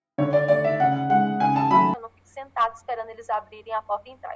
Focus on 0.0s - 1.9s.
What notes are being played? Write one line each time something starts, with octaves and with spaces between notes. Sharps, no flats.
D3 C#5
D5
A3 D5
E5
C#3 F#5
G#3 F#5
C#3 G#5
A5
F#3 A3 B5